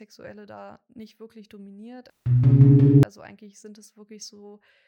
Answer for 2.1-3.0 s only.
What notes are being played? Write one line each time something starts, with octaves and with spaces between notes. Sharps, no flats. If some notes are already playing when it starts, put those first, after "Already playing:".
B2
C#3
D3
C#3